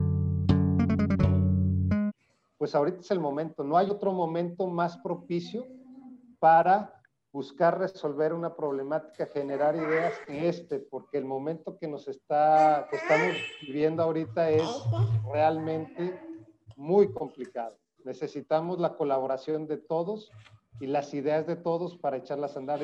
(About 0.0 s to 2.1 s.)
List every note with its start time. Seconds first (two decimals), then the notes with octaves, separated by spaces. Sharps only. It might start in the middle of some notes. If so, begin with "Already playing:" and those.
Already playing: F#2 D3
0.49 F#2 D3
0.79 A#3
0.89 A3
0.99 G#3
1.10 G3
1.19 F#2 D3 F#3
1.91 G#3